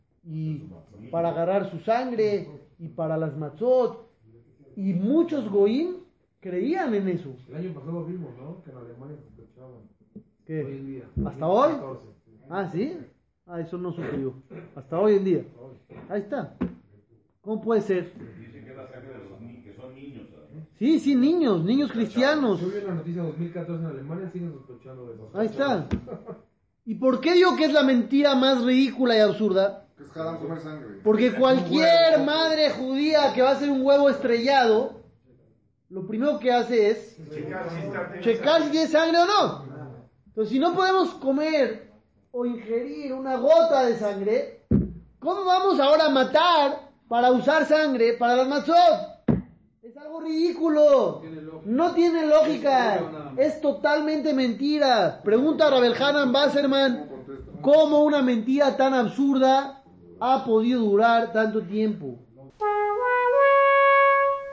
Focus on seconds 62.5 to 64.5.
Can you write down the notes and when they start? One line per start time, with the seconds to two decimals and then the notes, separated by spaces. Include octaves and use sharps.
62.61 G#4
62.97 B4
63.32 C#5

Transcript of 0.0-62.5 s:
y para agarrar su sangre y para las matzot y muchos goim creían en eso. El año pasado vimos, ¿no? Que en Alemania sospechaban. ¿Qué? Hoy en día. ¿Hasta hoy? 2014. Ah, ¿sí? Ah, eso no yo. Hasta hoy en día. Ahí está. ¿Cómo puede ser? Dice que es la sangre de los niños, que son niños. ¿sabes? Sí, sí, niños, niños cristianos. Yo vi la noticia 2014 en Alemania, siguen sospechando de eso. Ahí está. ¿Y por qué digo que es la mentira más ridícula y absurda? Que es haram comer sangre. Porque cualquier madre judía que va a hacer un huevo estrellado, lo primero que hace es checar si tiene sangre o no. Entonces, si no podemos comer o ingerir una gota de sangre, ¿cómo vamos ahora a matar para usar sangre para las matzot? Es algo ridículo. No tiene lógica. Es totalmente mentira. Pregunta a Rabel Hanan Basserman cómo una mentira tan absurda ha podido durar tanto tiempo.